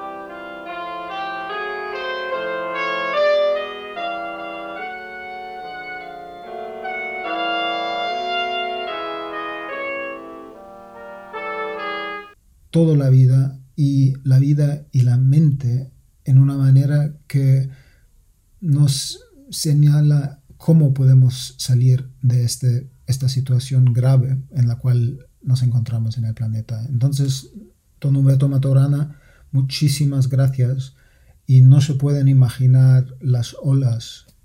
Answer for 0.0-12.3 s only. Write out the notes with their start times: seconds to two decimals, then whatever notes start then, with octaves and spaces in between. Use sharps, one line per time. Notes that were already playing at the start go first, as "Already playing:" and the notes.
Already playing: C3 E3 G3 G4
0.26 F4
0.66 A2 F3 A3 F4
1.08 G4
1.49 C#3 F#3 A3 G#4
1.90 C5
2.30 A2 F3 A3 C5
2.72 C#5
3.13 B2 G#3 D5
3.53 D#5
3.95 C#3 E3 G3 F5
4.36 F5
4.76 C#3 F#3 A3 F#5
5.59 D3 F3 G#3
6.00 F5
6.42 A#2 F#3 A3
6.82 F#5
7.22 A2 E3 G3 F5
8.05 B2 F#3 A3
8.86 C#3 E3 G#3 E5
9.28 D#5
9.69 C3 E3 A3 C#5
10.52 A#2 G3
10.92 A#4
11.33 A2 E3 G3 A4
11.74 G#4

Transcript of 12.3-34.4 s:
toda la vida y la vida y la mente en una manera que nos señala cómo podemos salir de este, esta situación grave en la cual nos encontramos en el planeta. Entonces, Don Humberto Maturana, muchísimas gracias y no se pueden imaginar las olas